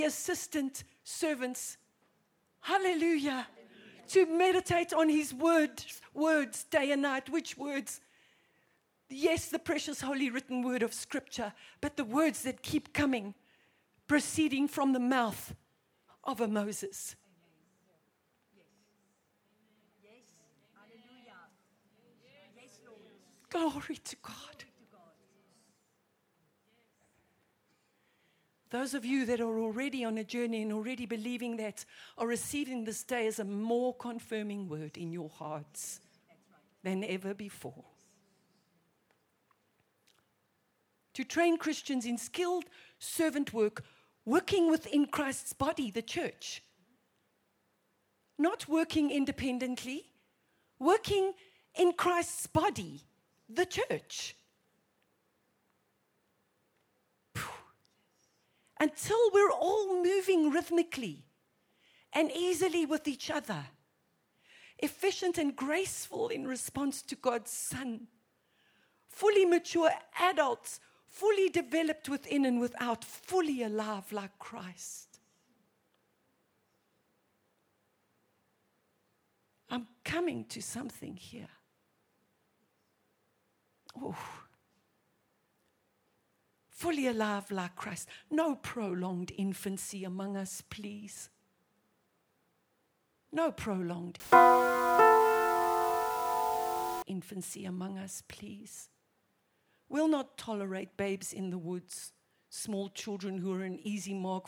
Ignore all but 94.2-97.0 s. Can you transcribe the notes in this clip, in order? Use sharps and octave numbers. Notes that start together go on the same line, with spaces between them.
B3 F4
A4